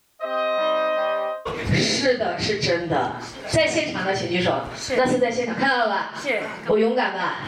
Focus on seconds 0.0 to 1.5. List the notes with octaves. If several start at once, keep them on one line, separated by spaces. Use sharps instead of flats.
C4 G4 C5 D#5
G3 C4 D#4
G3 C#4 G4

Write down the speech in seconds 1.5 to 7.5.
是的，是真的，在现场的请举手。是。那是在现场看到了吧？是。我勇敢吧？